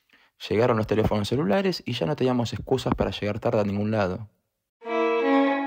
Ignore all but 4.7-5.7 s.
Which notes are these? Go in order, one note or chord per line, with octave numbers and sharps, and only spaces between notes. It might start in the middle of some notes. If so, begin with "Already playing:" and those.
A#3 E4
C#4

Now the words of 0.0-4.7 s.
Llegaron los teléfonos celulares y ya no teníamos excusas para llegar tarde a ningún lado.